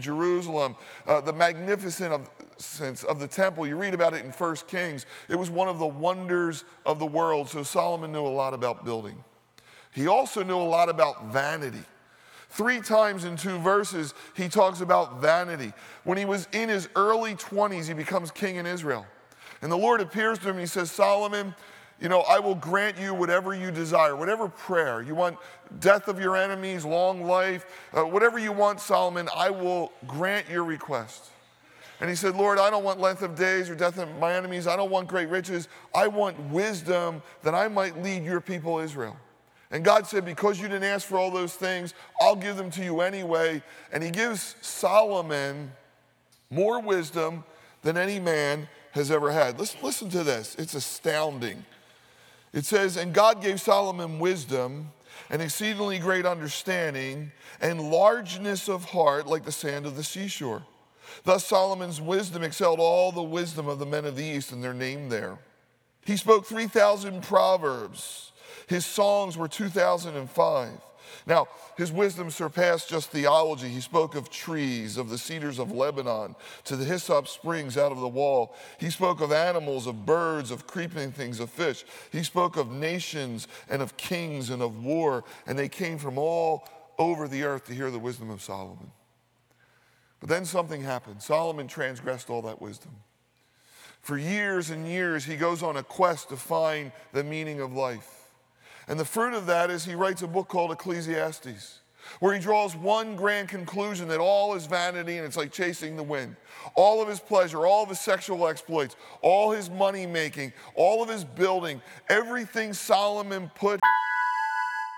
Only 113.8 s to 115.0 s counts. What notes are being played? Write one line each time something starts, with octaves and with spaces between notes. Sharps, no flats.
A5 B5 F#6 G#6 B6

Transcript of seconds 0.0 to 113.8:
Jerusalem, uh, the magnificent of, the temple. You read about it in First Kings. It was one of the wonders of the world. So Solomon knew a lot about building. He also knew a lot about vanity. Three times in two verses, he talks about vanity. When he was in his early 20s, he becomes king in Israel. And the Lord appears to him and he says, Solomon, you know, I will grant you whatever you desire, whatever prayer. You want death of your enemies, long life, uh, whatever you want, Solomon, I will grant your request. And he said, Lord, I don't want length of days or death of my enemies. I don't want great riches. I want wisdom that I might lead your people Israel. And God said, Because you didn't ask for all those things, I'll give them to you anyway. And he gives Solomon more wisdom than any man has ever had. Listen, listen to this, it's astounding. It says, And God gave Solomon wisdom and exceedingly great understanding and largeness of heart like the sand of the seashore. Thus Solomon's wisdom excelled all the wisdom of the men of the East, and their name there. He spoke 3,000 proverbs. His songs were 2,005. Now, his wisdom surpassed just theology. He spoke of trees, of the cedars of Lebanon, to the hyssop springs out of the wall. He spoke of animals, of birds, of creeping things, of fish. He spoke of nations and of kings and of war, and they came from all over the earth to hear the wisdom of Solomon. But then something happened. Solomon transgressed all that wisdom. For years and years, he goes on a quest to find the meaning of life. And the fruit of that is he writes a book called Ecclesiastes, where he draws one grand conclusion that all is vanity and it's like chasing the wind. All of his pleasure, all of his sexual exploits, all his money making, all of his building, everything Solomon put